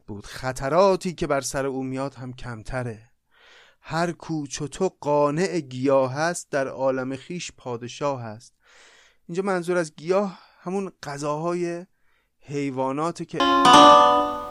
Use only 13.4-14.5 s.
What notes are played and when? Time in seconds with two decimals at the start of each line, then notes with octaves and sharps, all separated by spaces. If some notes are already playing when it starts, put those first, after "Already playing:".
Already playing: C#4 F4
13.65 B3
13.73 D4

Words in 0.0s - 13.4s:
بود. خطراتی که بر سر او میاد هم کمتره. هر کوچ و تو قانع گیاه هست در عالم خیش پادشاه هست اینجا منظور از گیاه همون غذاهای حیوانات که